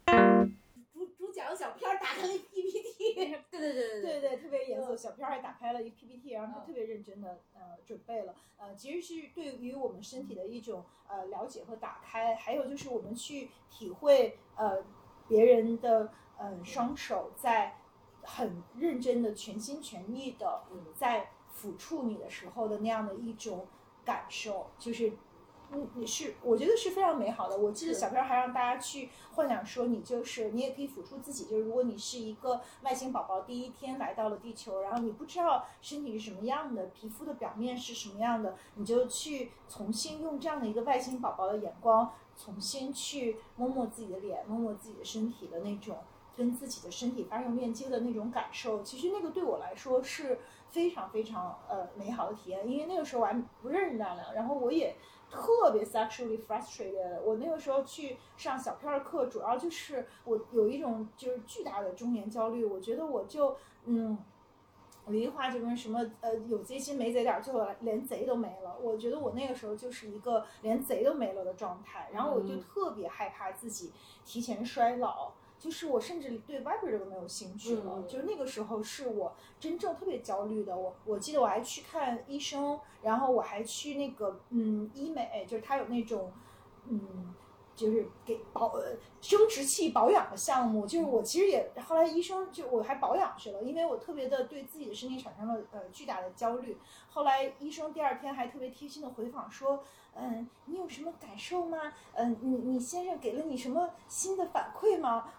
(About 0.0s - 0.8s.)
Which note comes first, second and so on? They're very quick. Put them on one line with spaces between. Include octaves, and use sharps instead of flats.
F4 A#3 G3